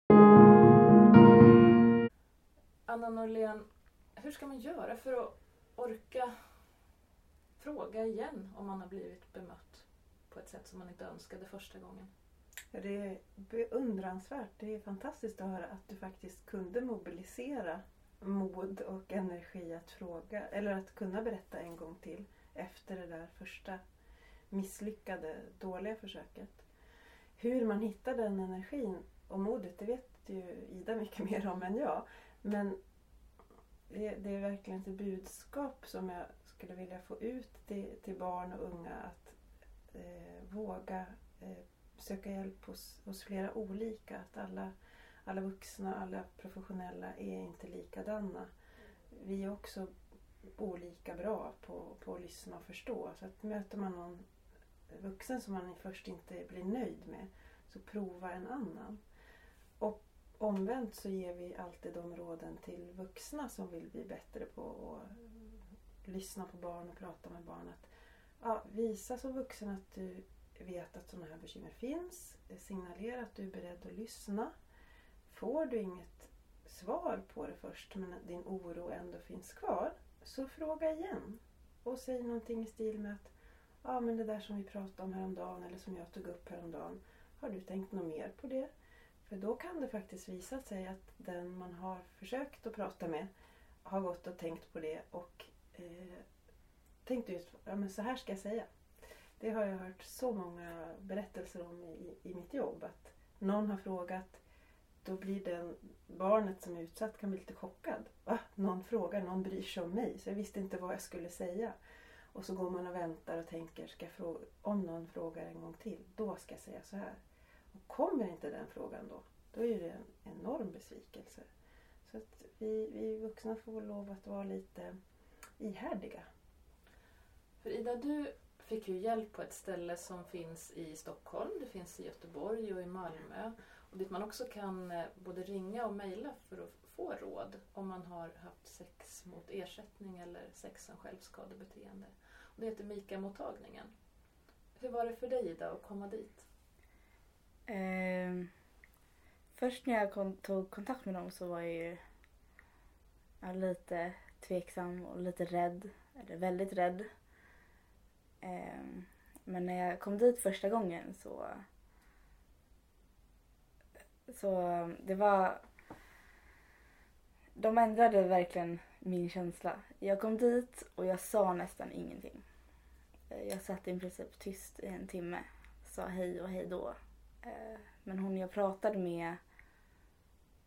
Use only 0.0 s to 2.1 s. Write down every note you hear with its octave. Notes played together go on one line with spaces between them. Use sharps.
G#3 G#4
A#2
A#2
G#3
A#2 A#4
A#2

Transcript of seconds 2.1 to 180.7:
Anna Norlén, hur ska man göra för att orka fråga igen om man har blivit bemött på ett sätt som man inte önskade första gången? Ja, det är beundransvärt. Det är fantastiskt att höra att du faktiskt kunde mobilisera mod och energi att fråga eller att kunna berätta en gång till. efter det där första misslyckade, dåliga försöket. Hur man hittar den energin och modet, det vet ju Ida mycket mer om än jag. Men det, det är verkligen ett budskap som jag skulle vilja få ut till, till barn och unga att eh, våga eh, söka hjälp hos, hos flera olika. Att alla, alla vuxna, alla professionella är inte likadana. Vi är också olika bra på, på att lyssna och förstå. Så att möter man någon vuxen som man först inte blir nöjd med så prova en annan. Och omvänt så ger vi alltid de råden till vuxna som vill bli bättre på att lyssna på barn och prata med barn. Att, ja, visa som vuxen att du vet att sådana här bekymmer finns. Signalera att du är beredd att lyssna. Får du inget svar på det först men din oro ändå finns kvar så fråga igen. Och säg någonting i stil med att ja men det där som vi pratade om häromdagen eller som jag tog upp häromdagen. Har du tänkt något mer på det? För då kan det faktiskt visa sig att den man har försökt att prata med har gått och tänkt på det och eh, tänkt ut, ja men så här ska jag säga. Det har jag hört så många berättelser om i, i mitt jobb. Att någon har frågat, då blir den barnet som är utsatt kan bli lite chockad. Va? Någon frågar, någon bryr sig om mig. Så jag visste inte vad jag skulle säga. Och så går man och väntar och tänker, ska fråga, om någon frågar en gång till, då ska jag säga så här. Och kommer inte den frågan då, då är det en enorm besvikelse. Så att vi, vi vuxna får lov att vara lite ihärdiga. För Ida, du fick ju hjälp på ett ställe som finns i Stockholm, det finns i Göteborg och i Malmö. Och dit man också kan eh, både ringa och mejla för att få råd om man har haft sex mot ersättning eller sex som självskadebeteende. Och det heter Mika-mottagningen. Hur var det för dig Ida att komma dit? Eh, först när jag kom, tog kontakt med dem så var jag ju ja, lite tveksam och lite rädd. Eller väldigt rädd. Eh, men när jag kom dit första gången så så det var... De ändrade verkligen min känsla. Jag kom dit och jag sa nästan ingenting. Jag satt i princip tyst i en timme. Sa hej och hej då. Eh, men hon jag pratade med